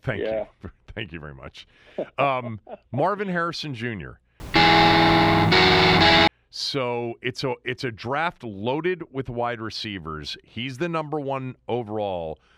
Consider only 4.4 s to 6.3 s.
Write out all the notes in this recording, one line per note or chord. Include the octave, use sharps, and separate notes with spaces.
G#2 E3 E4 G#4
F#2 E3 F#4 A#4
E4 G#4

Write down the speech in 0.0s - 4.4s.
Thank yeah. you. Thank you very much. Um, Marvin Harrison Jr.